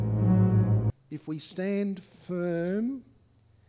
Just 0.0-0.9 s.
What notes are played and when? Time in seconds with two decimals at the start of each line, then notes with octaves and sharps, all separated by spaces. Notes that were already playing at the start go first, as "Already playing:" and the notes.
Already playing: A1 G#2
0.20 F#3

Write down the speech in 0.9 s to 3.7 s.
if we stand firm,